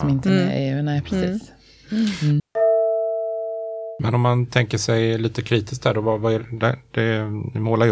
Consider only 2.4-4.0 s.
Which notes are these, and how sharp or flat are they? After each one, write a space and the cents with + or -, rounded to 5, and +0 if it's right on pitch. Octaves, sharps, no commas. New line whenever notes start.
A4 +40 E5 +0